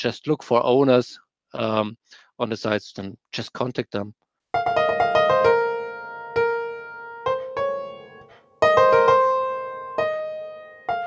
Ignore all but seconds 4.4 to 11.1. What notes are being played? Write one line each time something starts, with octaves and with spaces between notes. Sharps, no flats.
F5
F5
D#5
D#5
F5
D#5
C5
A#4
A#4
C5
C#5
D#5
C5
A#4
C5
D#5
F5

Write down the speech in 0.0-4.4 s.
just look for owners um, on the sites, then just contact them.